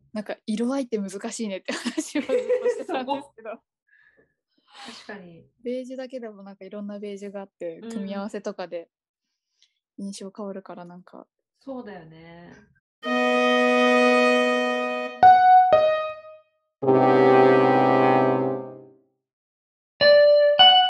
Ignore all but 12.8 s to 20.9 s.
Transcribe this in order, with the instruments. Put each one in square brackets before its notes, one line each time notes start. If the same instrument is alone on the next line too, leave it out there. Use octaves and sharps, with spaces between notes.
[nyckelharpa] B3 D#5
[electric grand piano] F#5
D#5
[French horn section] G#2 C3 B3 C#4 E4 G4
[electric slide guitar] D5
F#5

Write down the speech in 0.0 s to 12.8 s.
なんか色合いって難しいねって話をずっとしてたんですけど、確かに。ベージュだけでもなんかいろんなベージュがあって、うん組み合わせとかで印象変わるからなんかそうだよね。